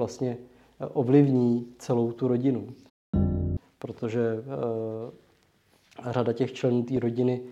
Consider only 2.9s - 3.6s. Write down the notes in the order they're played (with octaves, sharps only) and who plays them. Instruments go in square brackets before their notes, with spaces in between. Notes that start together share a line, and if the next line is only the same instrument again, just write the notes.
[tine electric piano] G1 F2 D3 G3